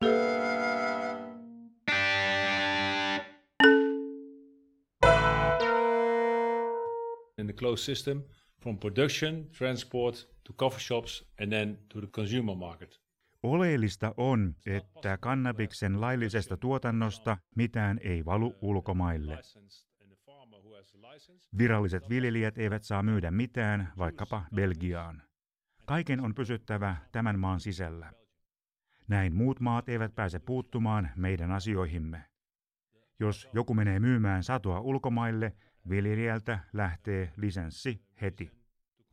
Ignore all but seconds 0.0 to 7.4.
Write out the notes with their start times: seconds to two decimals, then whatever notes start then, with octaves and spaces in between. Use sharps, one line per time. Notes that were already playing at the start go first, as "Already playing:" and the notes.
0.02 G2 A#3 B3 G4 A4 B4 E5 F5
1.88 D4 G4
3.60 C#4 A4
5.03 A1 D3 B4 E5
5.60 A#3 A#4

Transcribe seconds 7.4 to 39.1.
in the closed system, from production, transport to coffee shops and then to the consumer market. Oleellista on, että kannabiksen laillisesta tuotannosta mitään ei valu ulkomaille. Viralliset viljelijät eivät saa myydä mitään vaikkapa Belgiaan. Kaiken on pysyttävä tämän maan sisällä. Näin muut maat eivät pääse puuttumaan meidän asioihimme. Jos joku menee myymään satoa ulkomaille, viljelijältä lähtee lisenssi heti.